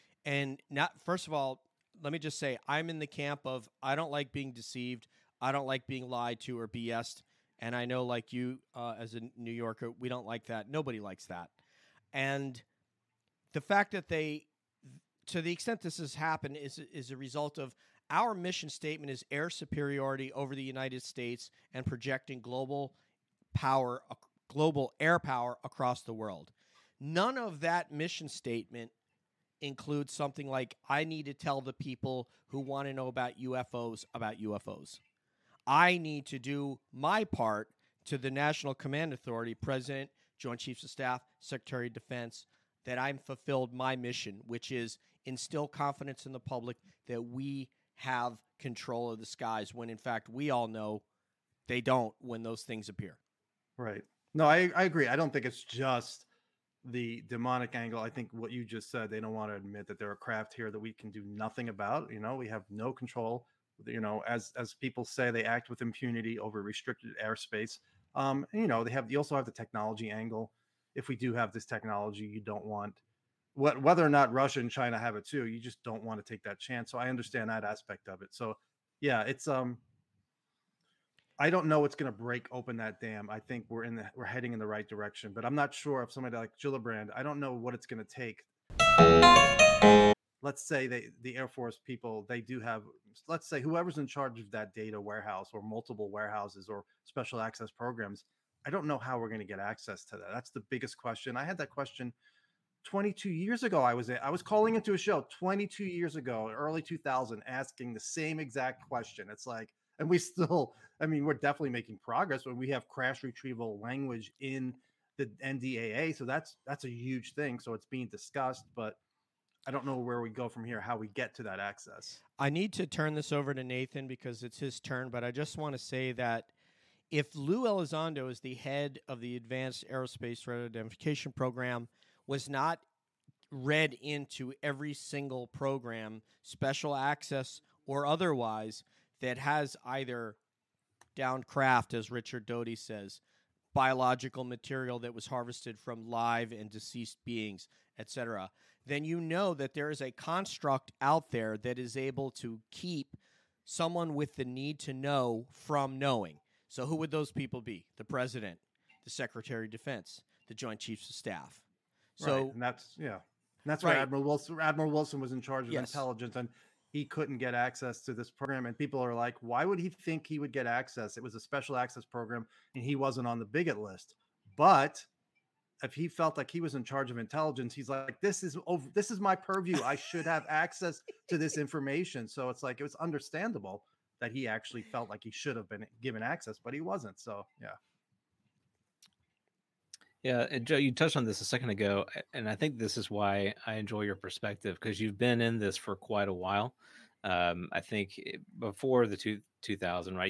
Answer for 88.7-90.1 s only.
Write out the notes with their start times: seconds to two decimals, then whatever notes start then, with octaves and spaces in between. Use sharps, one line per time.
88.80 E5
88.98 E2
89.23 F4
89.36 C#5
89.59 D#5
89.82 G#2